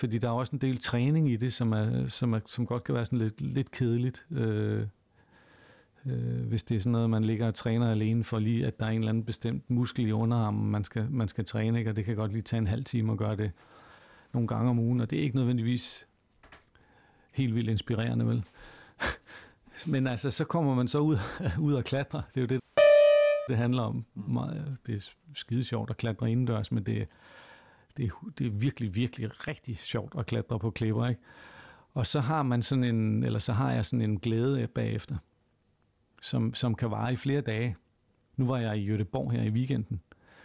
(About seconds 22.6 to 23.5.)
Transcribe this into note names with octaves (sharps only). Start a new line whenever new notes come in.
D5 D#5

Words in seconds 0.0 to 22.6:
fordi der er også en del træning i det, som, er, som, er, som godt kan være sådan lidt, lidt kedeligt. Øh, øh, hvis det er sådan noget, man ligger og træner alene for lige, at der er en eller anden bestemt muskel i underarmen, man skal, man skal træne, ikke? og det kan godt lige tage en halv time at gøre det nogle gange om ugen, og det er ikke nødvendigvis helt vildt inspirerende, vel? Men altså, så kommer man så ud, ud og klatre. Det er jo det,